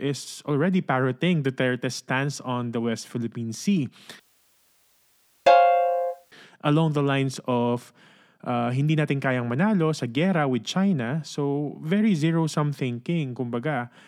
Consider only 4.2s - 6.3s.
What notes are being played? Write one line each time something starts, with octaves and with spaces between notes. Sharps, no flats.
C5 C#5 F5 G#5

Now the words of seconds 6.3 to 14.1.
along the lines of uh, hindi natin kayang manalo sa gera with China. So, very zero-sum thinking, kumbaga.